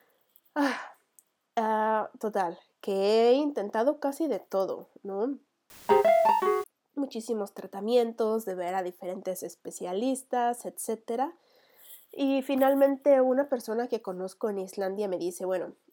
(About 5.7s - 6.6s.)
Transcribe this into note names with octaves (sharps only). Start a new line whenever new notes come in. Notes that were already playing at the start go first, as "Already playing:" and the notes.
G4 G#4 C5 A#5
E5 F5
A5 A#5
F#4 G#4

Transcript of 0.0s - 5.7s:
Ah, ah, total, que he intentado casi de todo, ¿no?